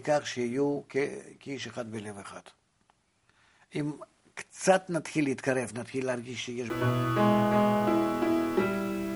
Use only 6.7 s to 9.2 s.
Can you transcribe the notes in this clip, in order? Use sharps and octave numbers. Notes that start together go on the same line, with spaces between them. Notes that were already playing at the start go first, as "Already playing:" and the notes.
Already playing: B2 B3 E4
B2
G#3
G#3
E4
E4
G3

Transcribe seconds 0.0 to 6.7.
כך שיהיו כאיש אחד בלב אחד. אם קצת נתחיל להתקרב, נתחיל להרגיש שיש